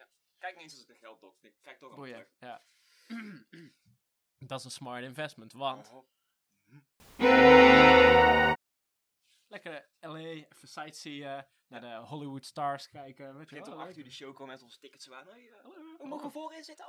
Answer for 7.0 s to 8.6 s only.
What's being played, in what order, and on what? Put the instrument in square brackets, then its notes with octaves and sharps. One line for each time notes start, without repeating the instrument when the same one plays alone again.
[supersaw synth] D#2 F#5 A#5 [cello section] C4 A4 B4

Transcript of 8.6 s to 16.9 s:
lekker LA, even sightseeën, naar de Hollywood stars kijken, weet je wel. om 8 leuk. uur de show komen met onze tickets aan. Hey, eh, Hallo, we mogen voorin zitten.